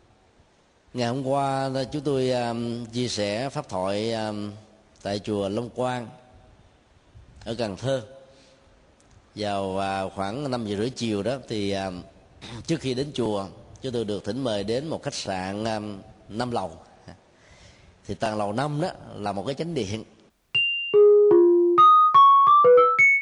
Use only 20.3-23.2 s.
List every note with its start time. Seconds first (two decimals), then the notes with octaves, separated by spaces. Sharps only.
20.55 F7
20.94 G#4
21.31 F4
21.78 D#6
22.14 C#6
22.47 D6
22.64 B4
22.77 E6
22.99 C#7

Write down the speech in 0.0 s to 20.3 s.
Ngày hôm qua ờ, chúng tôi um, chia sẻ pháp thoại um, tại chùa Long Quang ở Cần Thơ. Vào uh, khoảng năm giờ rưỡi chiều đó thì um, trước khi đến chùa chúng tôi được thỉnh mời đến một khách sạn um, năm lầu thì tầng lầu năm đó là một cái chánh điện